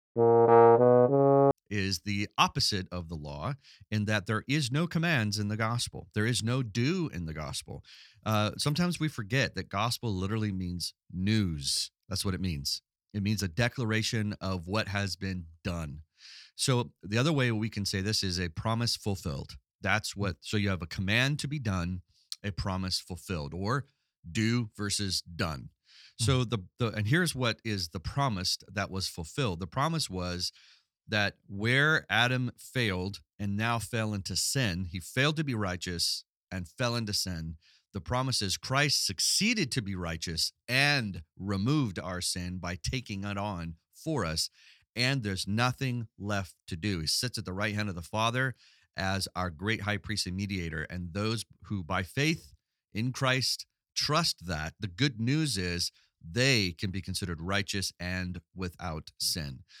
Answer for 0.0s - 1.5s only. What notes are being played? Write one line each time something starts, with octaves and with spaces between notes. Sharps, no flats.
A#2
A#2
B2
C#3